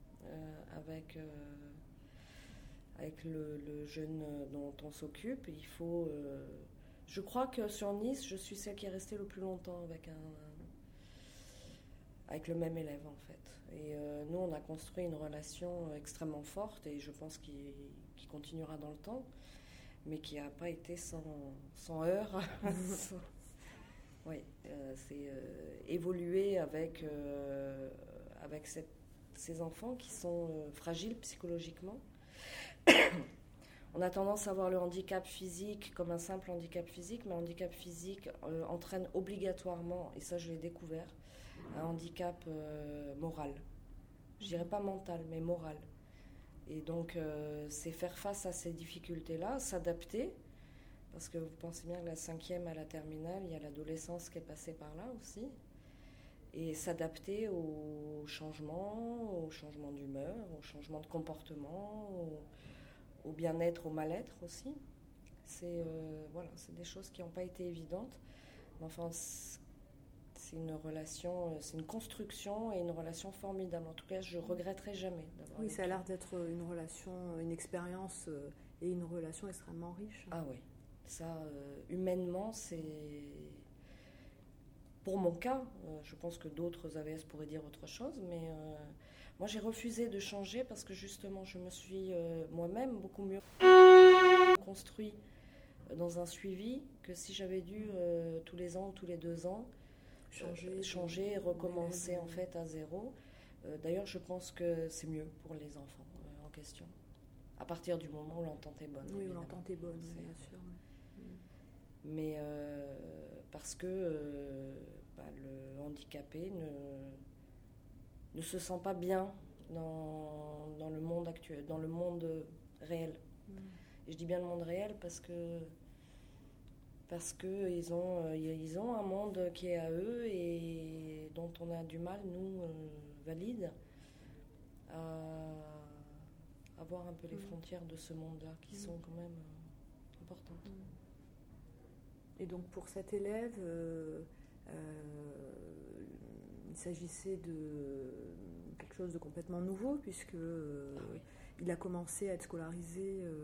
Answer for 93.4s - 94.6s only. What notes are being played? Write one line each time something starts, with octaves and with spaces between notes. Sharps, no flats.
F#4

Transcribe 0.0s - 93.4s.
euh, avec, avec le, le jeune dont on s'occupe. Il faut. Je crois que sur Nice, je suis celle qui est restée le plus longtemps avec un, avec le même élève en fait. Et euh, nous, on a construit une relation extrêmement forte et je pense qu'il continuera dans le temps, mais qui n'a pas été sans, sans heurts. Oui, euh, c'est euh, évoluer avec, avec cette- ces enfants qui sont fragiles psychologiquement. On a tendance à voir le handicap physique comme un simple handicap physique, mais un handicap physique euh, entraîne obligatoirement, et ça je l'ai découvert, un handicap euh, moral. Je dirais pas mental, mais moral. Et donc euh, c'est faire face à ces difficultés-là, s'adapter, parce que vous pensez bien que la cinquième à la terminale, il y a l'adolescence qui est passée par là aussi, et s'adapter aux changements, aux changements d'humeur, aux changements de comportement, aux au bien-être, au mal-être aussi. C'est euh, voilà, des choses qui n'ont pas été évidentes. Mais enfin, c'est une relation, euh, c'est une construction et une relation formidable. En tout cas, je regretterai jamais d'avoir. Oui, ça a l'air d'être une relation, une expérience euh, et une relation extrêmement riche. Ah oui, ça, euh, humainement, c'est. Pour mon cas, euh, je pense que d'autres AVS pourraient dire autre chose, mais euh, moi j'ai refusé de changer parce que justement je me suis euh, moi-même beaucoup mieux